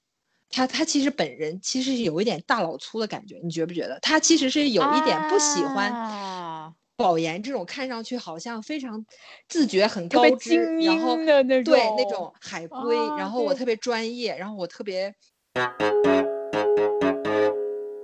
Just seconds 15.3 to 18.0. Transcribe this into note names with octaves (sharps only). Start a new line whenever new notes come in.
B2
G#2
F#2
G#2
G#2
F#2
G#2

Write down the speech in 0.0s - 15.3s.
他他其实本人其实是有一点大老粗的感觉，你觉不觉得？他其实是有一点不喜欢保研这种看上去好像非常自觉很高知，然后对那种海归，然后我特别专业，然后我特别